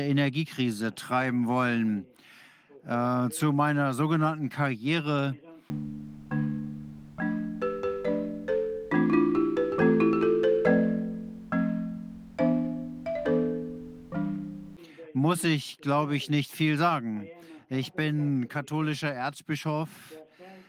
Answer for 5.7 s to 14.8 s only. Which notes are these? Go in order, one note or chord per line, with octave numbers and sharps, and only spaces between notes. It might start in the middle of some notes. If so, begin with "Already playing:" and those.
Already playing: D3 A3 D4
D3 A3 D4
F3 A3 D4
G4 B4
G4 B4
F3 A3 D4 B4 D5
A4 C5
E3 A3 C4 D4 F4
E4
D4 F4
E4 G4
G4 B4
G4
E3 A3 C4 F4 A4
E4 G4
G4
F4 A4
A4 C5
F3 A3 C4 B4 D5
F3 A3 C4
E3 B3 D4 C5 E5
E5
D5
E3 B3 D4 A4 C5
E3 G3 D4